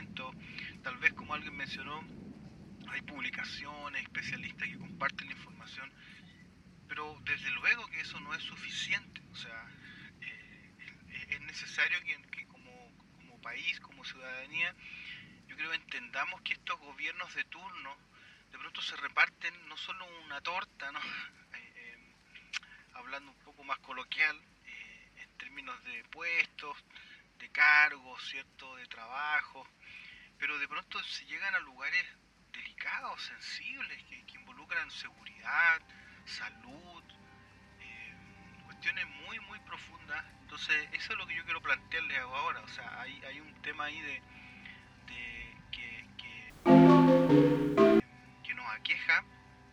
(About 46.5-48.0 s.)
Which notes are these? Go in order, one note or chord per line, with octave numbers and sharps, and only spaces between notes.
E3 G#3 C4 F4
F#4 D5 A5 C#6
C#4 C5
D3 D4 G#4 B4
A3 E4 G4 E5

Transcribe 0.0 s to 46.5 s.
tal vez como alguien mencionó, hay publicaciones, especialistas que comparten la información, pero desde luego que eso no es suficiente, o sea, eh, es necesario que, como, como país, como ciudadanía, yo creo entendamos que estos gobiernos de turno de pronto se reparten no solo una torta, ¿no? Eh, eh, hablando un poco más coloquial, en términos de puestos, de cargos, ¿cierto? de trabajo, pero de pronto se llegan a lugares delicados, sensibles, que, involucran seguridad, salud, eh, cuestiones muy, muy profundas. Entonces, eso es lo que yo quiero plantearles ahora. O sea, hay, hay un tema ahí de, que,